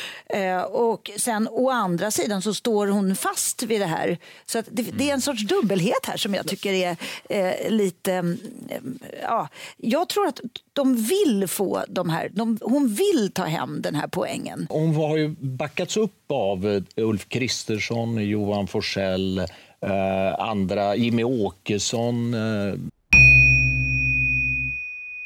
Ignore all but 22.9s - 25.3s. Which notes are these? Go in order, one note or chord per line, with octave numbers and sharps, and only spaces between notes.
B1 C3 D#7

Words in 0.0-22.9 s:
Eh, och sen å andra sidan så står hon fast vid det här. Så att det, det är en sorts dubbelhet här som jag tycker är eh, lite... Eh, ja, jag tror att de vill få de här... De, hon vill ta hem den här poängen. Hon har ju backats upp av eh, Ulf Kristersson, Johan Forsell Uh, andra, Jimmy Åkesson, uh,